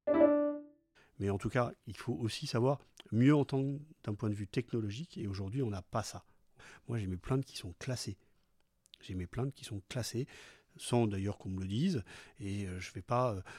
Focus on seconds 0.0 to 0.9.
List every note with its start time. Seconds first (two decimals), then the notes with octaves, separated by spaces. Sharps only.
0.07 D4
0.14 E4
0.20 D4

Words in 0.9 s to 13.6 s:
mais en tout cas, il faut aussi savoir mieux entendre d'un point de vue technologique, et aujourd'hui, on n'a pas ça. Moi, j'ai mes plaintes qui sont classées. J'ai mes plaintes qui sont classées sans d'ailleurs qu'on me le dise, et euh, je ne vais pas euh,